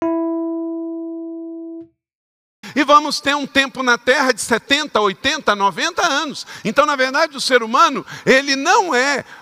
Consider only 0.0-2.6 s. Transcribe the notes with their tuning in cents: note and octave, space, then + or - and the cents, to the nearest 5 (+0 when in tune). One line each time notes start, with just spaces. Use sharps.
E4 +5